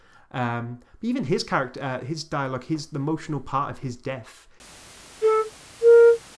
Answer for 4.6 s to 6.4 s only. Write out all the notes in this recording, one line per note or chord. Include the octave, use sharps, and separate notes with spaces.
A4
A#4